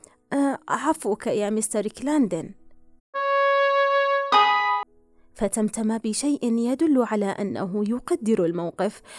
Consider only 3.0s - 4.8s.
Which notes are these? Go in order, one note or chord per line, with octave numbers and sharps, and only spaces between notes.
C#5
G#4 B5 D#6